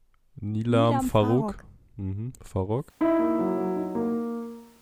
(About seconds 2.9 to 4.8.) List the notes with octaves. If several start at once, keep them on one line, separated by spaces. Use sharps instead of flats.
D#4 E4
A#3
F#3
F#3
D#4
A#3